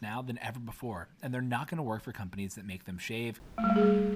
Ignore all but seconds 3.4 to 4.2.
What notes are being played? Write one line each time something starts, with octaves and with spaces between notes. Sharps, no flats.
A3
G3
A3
G#4
G3